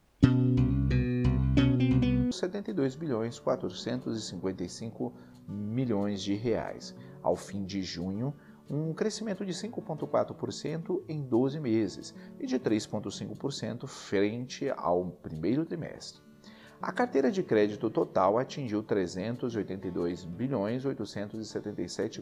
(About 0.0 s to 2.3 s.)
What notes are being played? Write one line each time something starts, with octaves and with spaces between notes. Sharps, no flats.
B2 C#4
C2
B2
C2
B2 C#4
C4
C2
B3